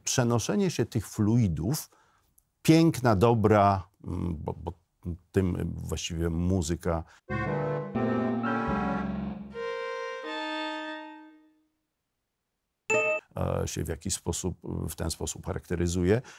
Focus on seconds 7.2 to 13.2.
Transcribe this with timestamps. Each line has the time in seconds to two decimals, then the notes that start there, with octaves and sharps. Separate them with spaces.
7.30 C#2 A2 F#4 C5
7.45 A#2 D3 G3 A3 B4
7.95 F#2 A#2 A3 B3 C4 G4
8.43 D3 G3 C#4 E6 F6 G6
8.68 C#2 F#3 G#3
9.53 A#4 C5
10.25 D#4 A5
12.90 A4 D#5 E7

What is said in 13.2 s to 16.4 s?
e, się w jakiś sposób, w ten sposób charakteryzuje,